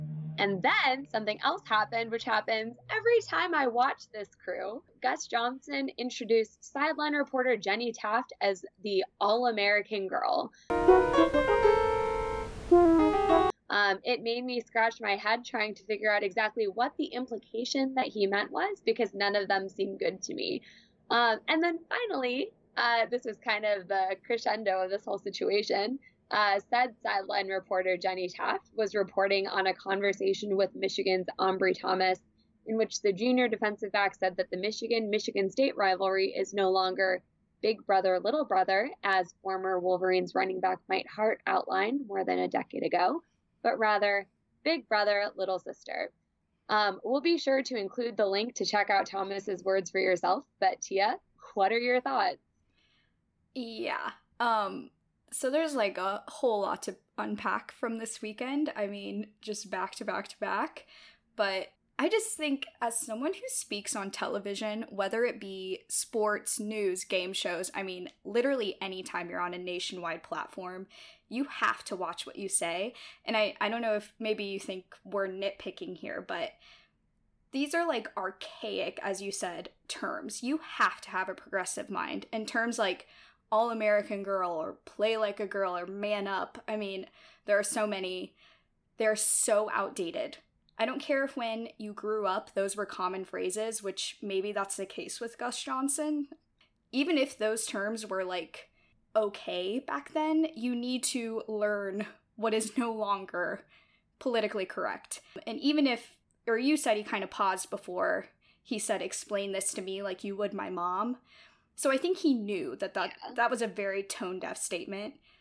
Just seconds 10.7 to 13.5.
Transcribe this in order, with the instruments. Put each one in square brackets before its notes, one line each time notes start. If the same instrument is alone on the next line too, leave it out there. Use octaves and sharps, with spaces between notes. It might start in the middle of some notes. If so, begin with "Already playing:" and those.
Already playing: [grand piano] D#4 F4 A#4
[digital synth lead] F#4 [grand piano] B4
[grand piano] C#5
[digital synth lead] E4 [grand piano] C5
[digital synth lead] D4 [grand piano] C5
[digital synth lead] G#4 [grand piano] A#4
[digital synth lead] G#4 [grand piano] A4
[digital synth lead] F4
E4
[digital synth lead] D#4 [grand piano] G#4
[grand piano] G4
[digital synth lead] E4 [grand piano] F#4